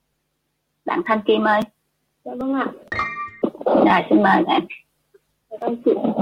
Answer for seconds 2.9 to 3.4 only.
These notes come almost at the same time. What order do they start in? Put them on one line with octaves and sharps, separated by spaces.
A#6 C7 D6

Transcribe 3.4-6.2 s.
Rồi xin mời bạn. Dạ vâng chị,